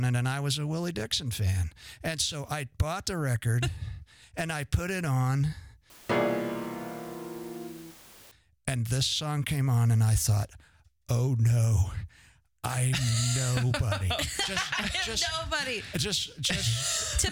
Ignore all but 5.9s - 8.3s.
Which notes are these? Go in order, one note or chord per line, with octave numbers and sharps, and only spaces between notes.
C2 B2 E3 A#3 F4 G#4 D5